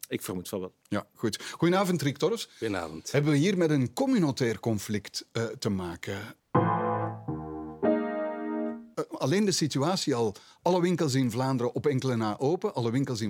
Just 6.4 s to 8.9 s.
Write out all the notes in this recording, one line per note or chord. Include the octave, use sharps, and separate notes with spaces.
A2 E3 F3 B4 C6
D#2
G#3 A#3 D#4 D#5